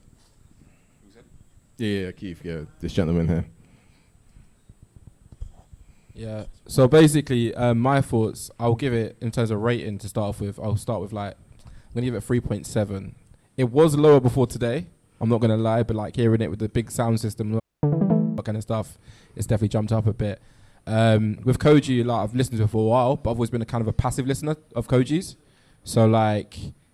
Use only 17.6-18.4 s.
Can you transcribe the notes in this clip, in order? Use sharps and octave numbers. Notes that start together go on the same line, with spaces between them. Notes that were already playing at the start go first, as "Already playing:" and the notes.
D3
E3
G3
E3 A3